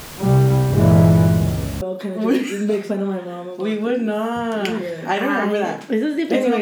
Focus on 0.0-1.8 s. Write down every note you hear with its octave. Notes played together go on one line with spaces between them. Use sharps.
C2 G3
G1 G2 A#2 E3 G#3
C#2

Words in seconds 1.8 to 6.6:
all kind of We- make fun of my mom. we would not. Yeah. I don't ah, remember that. Eso es Eso diferente.